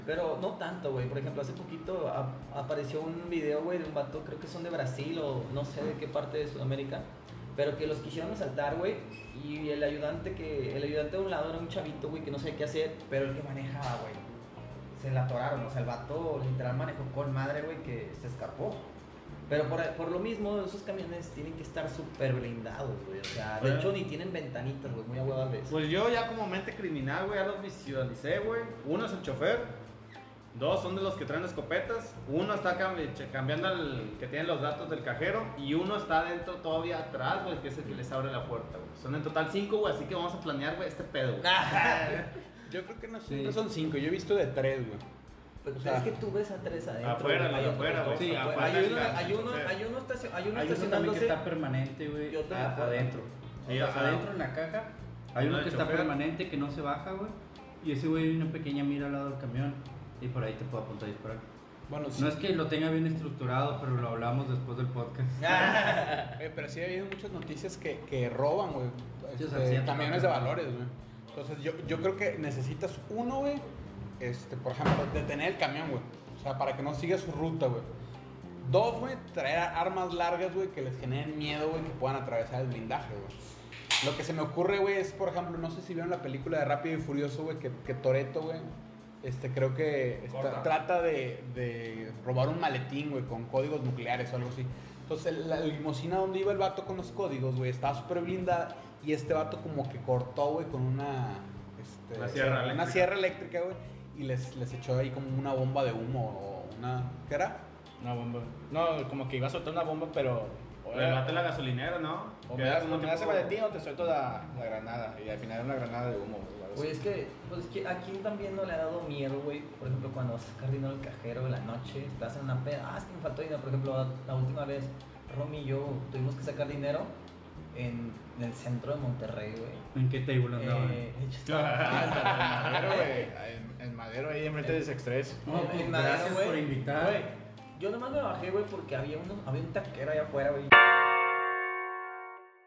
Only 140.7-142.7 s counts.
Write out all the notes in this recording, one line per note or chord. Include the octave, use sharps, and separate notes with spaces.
F#4 A#4 C5 D5 F5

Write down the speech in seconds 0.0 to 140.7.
Pero no tanto, güey. Por ejemplo, hace poquito a- apareció un video, güey, de un vato, creo que son de Brasil o no sé de qué parte de Sudamérica, pero que los quisieron asaltar, güey, y el ayudante que el ayudante de un lado era un chavito, güey, que no sabía qué hacer, pero el que manejaba, güey, se la atoraron, o sea, el vato literal manejó con madre, güey, que se escapó. Pero por, por lo mismo, esos camiones tienen que estar súper blindados, güey. O sea, de Bueno. hecho ni tienen ventanitas, güey, muy a huevas ves. Pues yo ya como mente criminal, güey, ya los visualicé, güey. Uno es el chofer. Dos son de los que traen escopetas. Uno está cambiando el que tiene los datos del cajero. Y uno está dentro todavía atrás, güey, que es el que les abre la puerta, güey. Son en total cinco, güey, así que vamos a planear, güey, este pedo. güey. Yo creo que no Sí. siempre son cinco, yo he visto de tres, güey. Pero O sea, es que tú ves a tres adentro. afuera, de otros afuera, dos güey. Sí, afuera. Hay uno, hay uno, hay uno, estacion- hay uno Hay uno también que está permanente, güey, y otro a- afuera. adentro. Sí, O sea, adentro en la caja hay uno que está chofer. permanente, que no se baja, güey. Y ese güey hay una pequeña mira al lado del camión y por ahí te puede apuntar y disparar. Bueno, sí. No es que lo tenga bien estructurado, pero lo hablamos después del podcast. Eh, pero sí ha habido muchas noticias que, que roban, güey. Sí, o sea, este, sí, camiones de valores, güey. Entonces yo, yo creo que necesitas uno, güey. Este, por ejemplo, detener el camión, güey. O sea, para que no siga su ruta, güey. Dos, güey, traer armas largas, güey, que les generen miedo, güey, que puedan atravesar el blindaje, güey. Lo que se me ocurre, güey, es, por ejemplo, no sé si vieron la película de Rápido y Furioso, güey, que, que Toreto, güey, este, creo que está- trata de, de robar un maletín, güey, con códigos nucleares o algo así. Entonces, la limusina donde iba el vato con los códigos, güey, estaba súper blindada y este vato como que cortó, güey, con una... este, Una sierra eléctrica, güey, y les, les echó ahí como una bomba de humo o una... ¿Qué era? Una bomba. No, como que iba a soltar una bomba, pero. O le bate la gasolinera, ¿no? O me das, como me das el maletín o te suelto la, la granada. Y al final era una granada de humo. Güey, es que, pues es que a quién también no le ha dado miedo, güey. Por ejemplo, cuando vas a sacar dinero del cajero en la noche, estás en una peda, ah, es que me faltó dinero. Por ejemplo, la última vez, Romy y yo tuvimos que sacar dinero en, en el centro de Monterrey, güey. ¿En qué table andaban? Eh, de Madero, güey. En, en Madero, ahí enfrente de Sextress. No, pues, en Madero, gracias güey. por invitar. Yo nomás me bajé, güey, porque había, uno, había un taquero allá afuera, güey, un